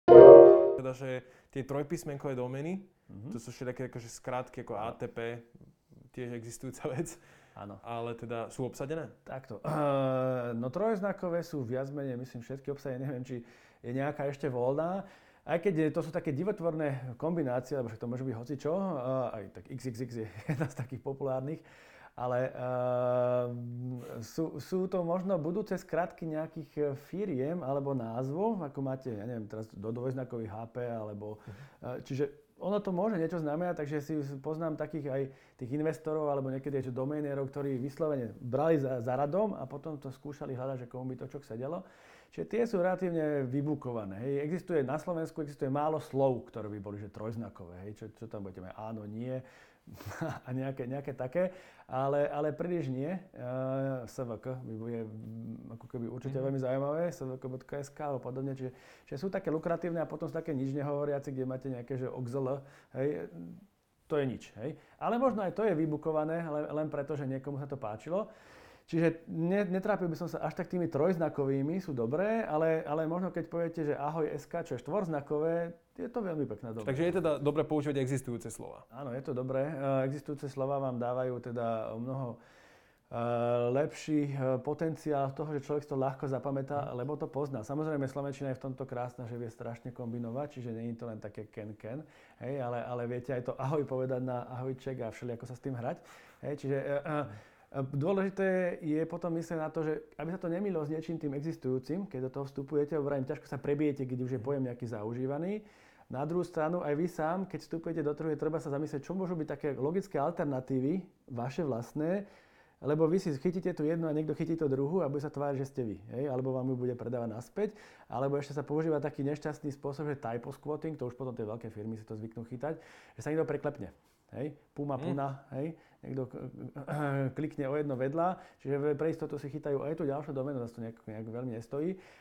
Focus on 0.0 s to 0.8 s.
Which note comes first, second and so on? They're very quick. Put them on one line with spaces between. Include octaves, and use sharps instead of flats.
F4 A#4 D#5 G4 C#5